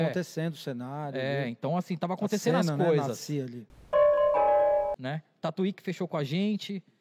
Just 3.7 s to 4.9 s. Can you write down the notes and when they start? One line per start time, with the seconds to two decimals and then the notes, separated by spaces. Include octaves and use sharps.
3.93 C5 D5 D#5 C6 C#6
4.13 D5 C6
4.34 G#4 A#4 C#5 D#5 G#5 B5
4.48 D5
4.59 D5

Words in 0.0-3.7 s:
acontecendo o cenário. É, ali. então assim, tava A acontecendo cena, as né, coisas, nascia ali.